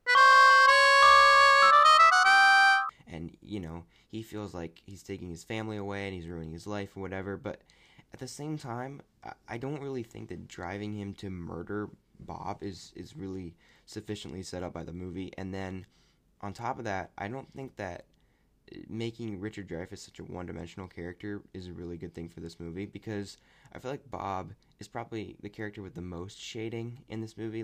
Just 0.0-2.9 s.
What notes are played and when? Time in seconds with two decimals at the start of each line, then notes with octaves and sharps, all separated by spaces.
0.08 B4
0.15 C5 C#6
0.32 C#6
0.50 C6
0.67 C#5 C6
0.85 C#6
1.03 D6
1.62 E6
1.72 D5 D#6
1.85 D#5
1.99 E5
2.12 F#5
2.25 G5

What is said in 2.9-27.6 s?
and you know, he feels like he's taking his family away and he's ruining his life or whatever, but at the same time, I don't really think that driving him to murder Bob is is really sufficiently set up by the movie. And then on top of that, I don't think that making Richard Dreyfuss such a one-dimensional character is a really good thing for this movie because I feel like Bob is probably the character with the most shading in this movie.